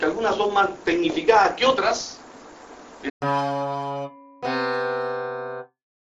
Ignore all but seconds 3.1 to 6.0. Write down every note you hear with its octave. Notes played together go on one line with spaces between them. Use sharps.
C#3
C3 B3